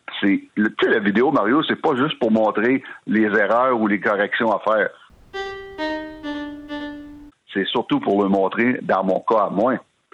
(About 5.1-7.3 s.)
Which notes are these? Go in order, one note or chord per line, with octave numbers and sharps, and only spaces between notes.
G4
D#4
D4
D4